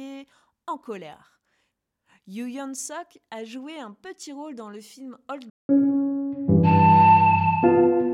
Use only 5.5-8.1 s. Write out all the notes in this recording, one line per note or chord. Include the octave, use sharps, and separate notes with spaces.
C#4
G2 E3
A5
B3 F4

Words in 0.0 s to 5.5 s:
est en colère. Yu Yeon-sok a joué un petit rôle dans le film Old